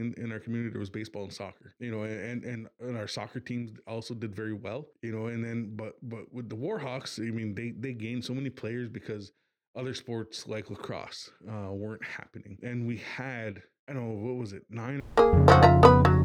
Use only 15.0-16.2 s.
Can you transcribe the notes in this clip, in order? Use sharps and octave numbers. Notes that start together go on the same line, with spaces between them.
A#3 G#4
F2 C#3
F3 F#3 F#4
F4 E5 A#5
B3 B4
F#3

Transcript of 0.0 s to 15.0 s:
in, in our community. There was baseball and soccer, you know, and, and and our soccer teams also did very well, you know. And then, but but with the Warhawks, I mean, they they gained so many players because other sports like lacrosse uh, weren't happening, and we had I don't know what was it, nine